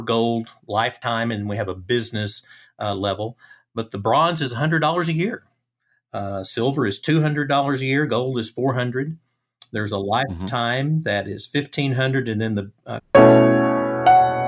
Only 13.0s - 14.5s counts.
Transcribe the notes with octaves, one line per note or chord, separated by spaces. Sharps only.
B2 A3 C#4 E4 C#5
F#5